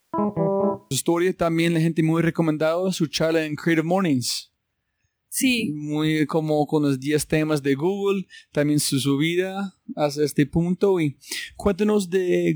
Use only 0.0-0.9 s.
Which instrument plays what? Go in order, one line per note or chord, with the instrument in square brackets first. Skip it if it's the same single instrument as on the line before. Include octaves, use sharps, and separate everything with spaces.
[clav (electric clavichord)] G#3 E4
[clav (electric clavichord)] E3 [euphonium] G3
[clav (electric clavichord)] G#3 E4